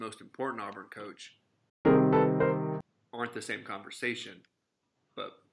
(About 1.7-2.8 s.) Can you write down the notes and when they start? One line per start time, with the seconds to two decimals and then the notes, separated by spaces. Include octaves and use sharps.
1.85 C3 D#3 G3 C4 G#4 A#4
2.12 A4 B4
2.40 A#4 C5